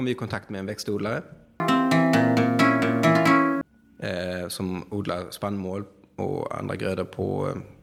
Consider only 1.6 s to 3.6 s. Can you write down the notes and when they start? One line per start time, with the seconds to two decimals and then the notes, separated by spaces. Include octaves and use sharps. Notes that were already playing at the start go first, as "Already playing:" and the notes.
Already playing: E3 F4 G4
1.68 C4
1.91 E3
2.13 A#2
2.37 A#2
2.59 C#4 E4
2.82 A#2
3.03 E3 E4
3.15 F4
3.25 C#4 E4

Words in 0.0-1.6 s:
vi i kontakt med en växtodlare